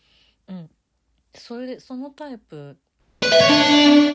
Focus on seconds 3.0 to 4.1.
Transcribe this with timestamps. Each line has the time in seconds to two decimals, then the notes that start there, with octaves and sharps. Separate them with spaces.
3.23 B4
3.32 E5
3.41 C#5
3.49 D4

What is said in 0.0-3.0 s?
うん。それでそのタイプ